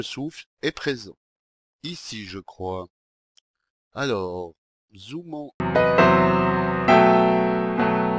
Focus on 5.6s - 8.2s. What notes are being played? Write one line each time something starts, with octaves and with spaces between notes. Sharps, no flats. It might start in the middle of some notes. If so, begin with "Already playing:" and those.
Already playing: E2 C3 F#3
B4 D#5
E2 C3 F#3 C5 E5
B2 F#3 A3 E5 G5
B2 F#3 A3